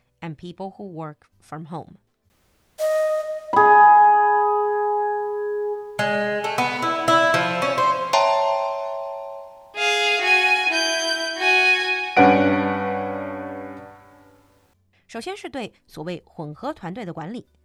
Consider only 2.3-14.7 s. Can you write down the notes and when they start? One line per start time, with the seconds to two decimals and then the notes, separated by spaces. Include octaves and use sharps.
2.80 D#5
3.53 G#4 B5
5.99 G#3
6.44 A3
6.58 B3
6.82 E4
7.08 E4
7.34 F3
7.62 C#4
7.78 C5
8.13 C#5 E5 G5 A5 A#5 C6
9.76 G#4 F5
10.22 F#4 G#5
10.69 E4 G6
11.37 F#4 G#5
12.17 G2 C#4 D4 B4 F#5 D7